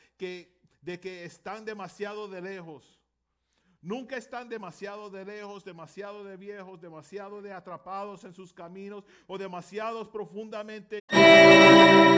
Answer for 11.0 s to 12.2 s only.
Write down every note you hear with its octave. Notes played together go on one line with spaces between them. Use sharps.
C#3 G3 E4 A#6